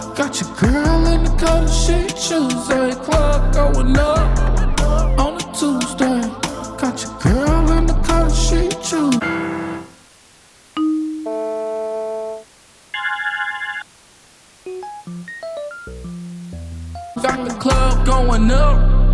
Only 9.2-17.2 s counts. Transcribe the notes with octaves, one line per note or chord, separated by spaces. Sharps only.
F1 G2 E3 F6 C7
D#4
A3
G#5 C6 F6 F#6 G#6 A6
F#4
G#5
F3
A#6
E5
D5
F6
B1
F3
E2
E2
F5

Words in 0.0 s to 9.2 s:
Got your girl in the coat and she shoes. Eight club going up on a Tuesday. Got your girl in the coat and she shoes.